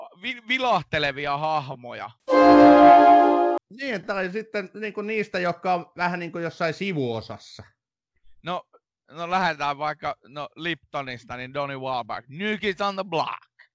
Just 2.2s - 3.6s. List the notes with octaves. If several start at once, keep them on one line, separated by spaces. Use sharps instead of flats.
D4 F4 G#4 C5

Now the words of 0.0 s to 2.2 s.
vi, vilahtelevia hahmoja?